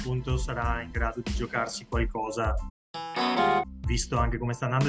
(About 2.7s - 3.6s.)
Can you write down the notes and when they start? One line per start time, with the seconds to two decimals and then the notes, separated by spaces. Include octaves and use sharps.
2.94 E3
3.16 F#2 B3 F#4 B4 D#5
3.37 D#2 G3 G#3 F4 F#5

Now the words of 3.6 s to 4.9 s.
visto anche come sta andando